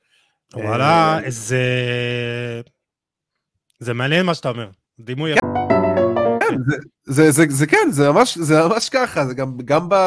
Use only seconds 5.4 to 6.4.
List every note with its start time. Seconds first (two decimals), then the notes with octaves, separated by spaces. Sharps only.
5.42 G1
5.55 F#5
5.70 G2 F#3 E5
5.83 E5
5.97 A#2 C#5
6.16 D5
6.25 A#3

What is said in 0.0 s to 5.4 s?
וואלה, אה, זה... זה מעניין מה שאתה אומר, דימוי יפה.